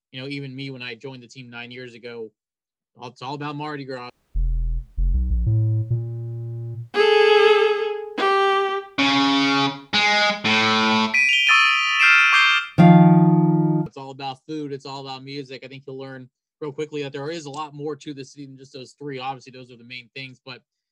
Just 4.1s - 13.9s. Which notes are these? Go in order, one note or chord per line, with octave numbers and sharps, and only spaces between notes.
E1
F1
B1
A#1
A2
A#2
G#4 A4
G4
C#3
G#3
A2
B6 D7 D#7
F7 G7
C#6 D#6 E6 A6 D7 D#7
F6 G6 C7 D7 E7
C#6 D6 G6 C7 G7
D#3 F3 F5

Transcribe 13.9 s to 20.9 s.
It's all about food. It's all about music. I think you'll learn real quickly that there is a lot more to the city than just those three. Obviously, those are the main things, but